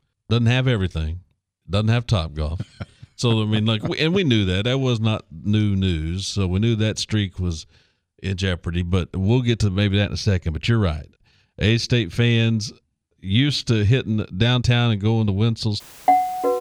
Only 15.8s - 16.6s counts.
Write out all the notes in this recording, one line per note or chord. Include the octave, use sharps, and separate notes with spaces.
F#5
F#4 B4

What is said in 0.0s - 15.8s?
doesn't have everything. Doesn't have Top Golf. so I mean, like, and we knew that that was not new news. So we knew that streak was in jeopardy. But we'll get to maybe that in a second. But you're right. A State fans, used to hitting downtown and going to Wintzell's,